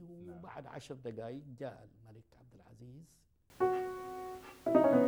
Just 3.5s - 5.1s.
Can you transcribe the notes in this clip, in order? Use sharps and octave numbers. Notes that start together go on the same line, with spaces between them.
F#4
E4
D#4
C#4
B3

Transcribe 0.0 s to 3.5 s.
وبعد عشر دقائق جاء الملك عبد العزيز